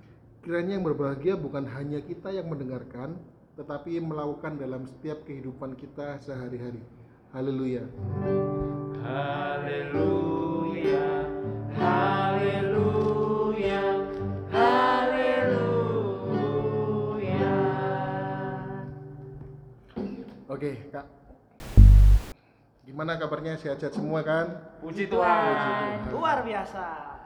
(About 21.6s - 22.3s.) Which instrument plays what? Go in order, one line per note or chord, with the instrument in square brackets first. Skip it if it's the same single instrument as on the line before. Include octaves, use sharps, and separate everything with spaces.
[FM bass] G1